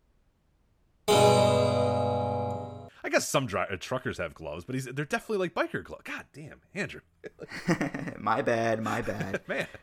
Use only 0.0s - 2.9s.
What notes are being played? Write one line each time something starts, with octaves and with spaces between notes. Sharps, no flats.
G2 B2 G#3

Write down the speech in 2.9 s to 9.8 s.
I guess some dri- uh, truckers have gloves, but he's they're definitely like biker gloves. God damn, Andrew. my bad, my bad, man.